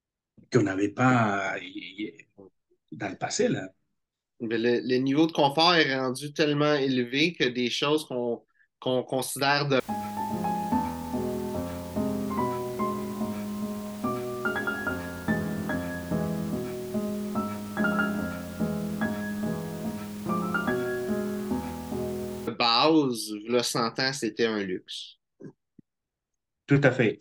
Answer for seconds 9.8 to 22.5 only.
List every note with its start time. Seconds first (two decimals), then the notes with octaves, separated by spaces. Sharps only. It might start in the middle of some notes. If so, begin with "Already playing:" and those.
9.88 G#2 G#5
10.17 A5
10.30 F3 G#3
10.44 G#5
10.72 E2 A5
11.13 B2 G#3
11.54 F2
11.96 C3 G#3
12.30 C6
12.37 B2 B5
12.79 G#3 C6
13.21 G#2
13.62 G#3
14.04 B2 D6
14.45 G#3 F6
14.56 G#6
14.67 F6
14.86 F2 F6
15.28 E3 G#3 A6
15.69 F2 G#6
16.11 E3 G#3
16.53 B2
16.94 G#3
17.35 G#2 E6
17.77 F3 G#3 G#6
17.84 F6
17.92 E6
17.99 F6
18.18 F2
18.60 E3 G#3
19.01 G#2 G#6
19.43 E3 G#3
19.85 G#2
20.26 F3 G#3 D6
20.42 E6
20.54 F6
20.67 B2 G#6
21.08 G#3
21.51 E2
21.91 B2 G#3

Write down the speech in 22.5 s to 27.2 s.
base, le 100 ans, c'était un luxe. Tout à fait.